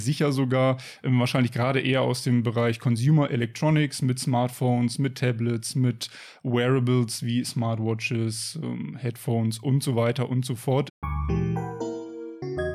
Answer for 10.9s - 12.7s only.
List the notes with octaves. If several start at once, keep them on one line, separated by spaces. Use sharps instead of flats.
D2 G2 G#5 C#6 D6
A#2 E3 G#3 G4
A#4 F#5 G5 B5
A#3 E4 A#4
C#3 F#4
E2 F#4 D#5 G#6